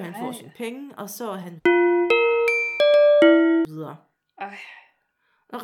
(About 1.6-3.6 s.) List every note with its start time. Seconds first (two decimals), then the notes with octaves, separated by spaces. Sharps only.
1.65 F4
2.10 A#4
2.48 D7
2.80 D5
2.94 D5
3.22 E4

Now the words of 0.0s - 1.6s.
han får sine penge, og så er han